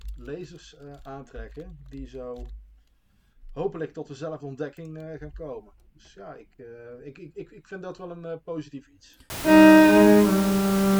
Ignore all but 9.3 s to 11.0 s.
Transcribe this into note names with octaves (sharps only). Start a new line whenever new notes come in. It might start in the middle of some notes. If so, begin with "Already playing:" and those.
G3 D#4
G#3
G3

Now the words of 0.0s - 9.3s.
lezers aantrekken, die zo hopelijk tot de zelfontdekking gaan komen. Dus ja, ik, eh, ik, ik, ik, vind dat wel een eh, positief iets.